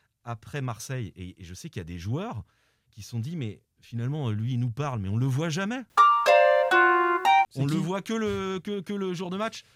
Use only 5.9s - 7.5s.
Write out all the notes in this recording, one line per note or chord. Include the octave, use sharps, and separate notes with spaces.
A#5 D6 F6
C5 D5 F5 A#5
F4 F#4
G5 A#5